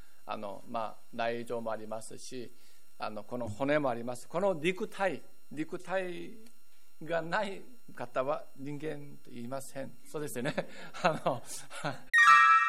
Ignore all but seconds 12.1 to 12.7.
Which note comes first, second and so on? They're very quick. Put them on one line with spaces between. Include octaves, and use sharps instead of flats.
A#6 D6 G#6 E6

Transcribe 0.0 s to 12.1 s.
あの、まあ、内臓もありますしあのこの骨もありますこの肉体肉体がない方は人間と言いません。そうですよね。あの、